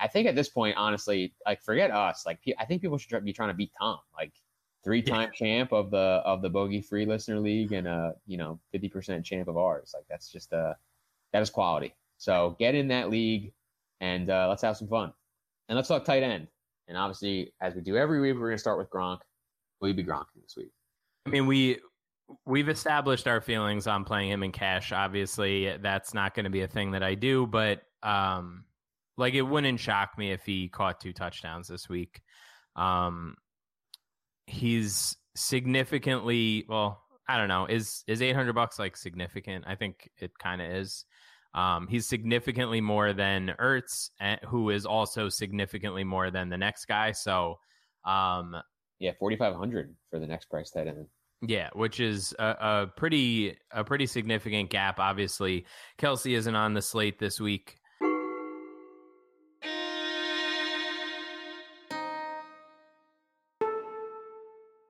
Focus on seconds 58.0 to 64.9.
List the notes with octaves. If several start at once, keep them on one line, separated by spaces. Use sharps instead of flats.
D#4 F#4 G#4 B4 F#5 C#6
D#4 F4
D#4
A4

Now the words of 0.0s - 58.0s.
I think at this point, honestly, like forget us. Like, I think people should be trying to beat Tom. Like, three time yeah. champ of the of the bogey free listener league and a you know 50% champ of ours. Like that's just uh that is quality. So get in that league and uh, let's have some fun. And let's talk tight end. And obviously as we do every week we're going to start with gronk. Will you be gronk this week? I mean we we've established our feelings on playing him in cash. Obviously that's not going to be a thing that i do but um like it wouldn't shock me if he caught two touchdowns this week. Um he's significantly well i don't know is is 800 bucks like significant i think it kind of is um, he's significantly more than Ertz, eh, who is also significantly more than the next guy. So, um, yeah, forty five hundred for the next price tight end. Yeah, which is a, a, pretty a pretty significant gap. Obviously, Kelce isn't on the slate this week,